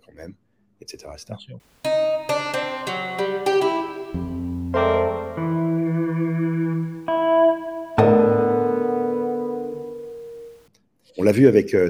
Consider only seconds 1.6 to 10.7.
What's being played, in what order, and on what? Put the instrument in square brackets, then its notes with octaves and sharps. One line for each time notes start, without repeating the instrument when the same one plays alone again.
[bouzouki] D#4
D4
C4
F#3
G3
G4
E4
[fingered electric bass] F2
[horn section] G#3 C4 A#4 [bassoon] A3 [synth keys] C5 D5
[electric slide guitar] E3
E4
[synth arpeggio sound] A2 [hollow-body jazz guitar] D3 D#5 A5 [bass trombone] B3 [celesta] A#4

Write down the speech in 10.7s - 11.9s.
On l'a vu avec euh,